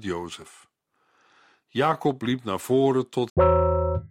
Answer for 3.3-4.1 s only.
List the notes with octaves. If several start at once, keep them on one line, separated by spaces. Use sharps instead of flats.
E2 F#4 C5 C#5 A#5 E6